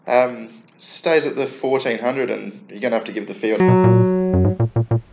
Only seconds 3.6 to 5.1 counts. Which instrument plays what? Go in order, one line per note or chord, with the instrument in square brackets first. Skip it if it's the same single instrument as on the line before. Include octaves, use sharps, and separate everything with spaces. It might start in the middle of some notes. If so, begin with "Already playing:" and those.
Already playing: [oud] F#3
[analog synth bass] B2
A#2
F#2
G#2
A#2
A#2
A#2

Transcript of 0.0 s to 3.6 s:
Um, stays at the fourteen hundred, and you're going to have to give the field